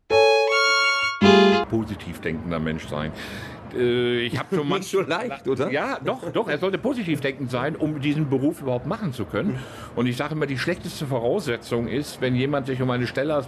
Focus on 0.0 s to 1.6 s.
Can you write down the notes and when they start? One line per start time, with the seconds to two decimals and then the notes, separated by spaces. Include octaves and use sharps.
0.10 A4 C#5 G#5
0.49 C#6 F6
1.22 G3 A3 F4 G4 G#4